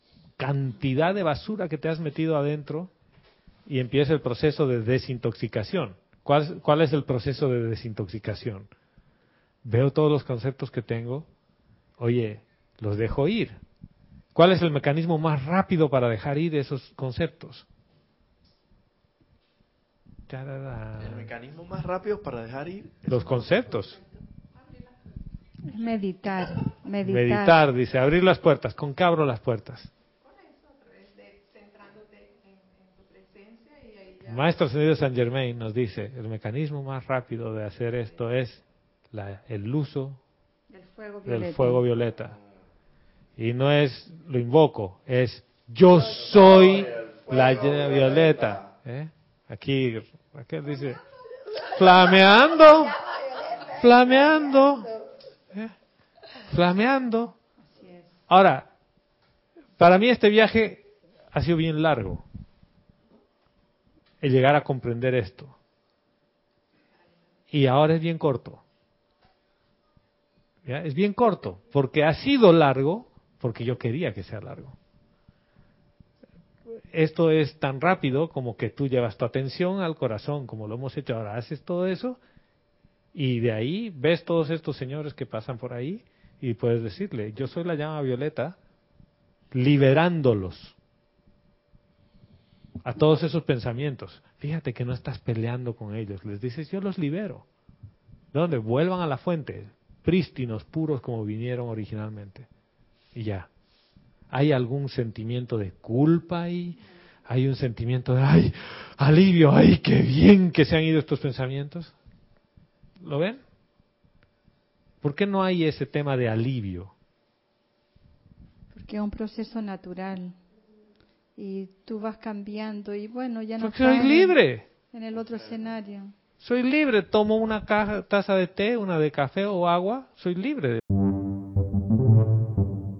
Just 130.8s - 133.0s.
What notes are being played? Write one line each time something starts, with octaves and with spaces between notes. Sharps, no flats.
G2
G2
G2
A2
C3
A2
G2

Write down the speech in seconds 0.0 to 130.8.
cantidad de basura que te has metido adentro y empieza el proceso de desintoxicación. ¿Cuál, es el proceso de desintoxicación? Veo todos los conceptos que tengo, oye, los dejo ir. ¿Cuál es el mecanismo más rápido para dejar ir esos conceptos? El mecanismo más rápido para dejar ir los conceptos. Meditar, meditar. Meditar, dice, abrir las puertas. ¿Con qué abro las puertas? Maestro Ascendido San Germain nos dice, el mecanismo más rápido de hacer esto es el uso del fuego, violeta. Y no es, lo invoco, es Yo soy la llama violeta. ¿eh? Aquí, aquí dice, flameando, flameando, ¿eh? flameando. Ahora, para mí este viaje ha sido bien largo. El llegar a comprender esto. Y ahora es bien corto. Es bien corto, porque ha sido largo, porque yo quería que sea largo. Esto es tan rápido como que tú llevas tu atención al corazón, como lo hemos hecho ahora. Haces todo eso y de ahí ves todos estos señores que pasan por ahí y puedes decirle, yo soy la llama violeta, liberándolos a todos esos pensamientos. Fíjate que no estás peleando con ellos, les dices, yo los libero. ¿Dónde? Vuelvan a la fuente, prístinos, puros como vinieron originalmente. Y ya. ¿Hay algún sentimiento de culpa ahí? ¿Hay un sentimiento de, ay, alivio, ay, qué bien que se han ido estos pensamientos? ¿Lo ven? ¿Por qué no hay ese tema de alivio? Porque es un proceso natural. Y tú vas cambiando y bueno, ya no Porque soy libre. En el otro escenario. Soy libre, tomo una taza de té, una de café o agua, soy libre de